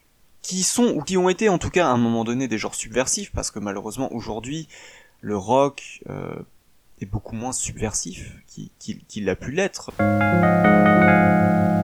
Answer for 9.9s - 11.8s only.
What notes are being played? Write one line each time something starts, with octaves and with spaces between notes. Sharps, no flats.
G#2 C#5 F5
F5 G#5
F3
D#5 F#5
G#2 D#5 F#5
D#5 F#5
F3 F#5
F5 G#5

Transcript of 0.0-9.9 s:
qui sont ou qui ont été en tout cas à un moment donné des genres subversifs parce que malheureusement aujourd'hui le rock euh, est beaucoup moins subversif qu'il qu'il- qu'il a pu l'être.